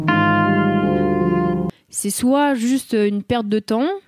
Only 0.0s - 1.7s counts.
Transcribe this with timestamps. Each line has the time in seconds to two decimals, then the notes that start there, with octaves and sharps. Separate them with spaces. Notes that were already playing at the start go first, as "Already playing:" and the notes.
Already playing: A1 D#3
0.08 G#2 F4
0.45 G3
0.83 D2
1.19 F3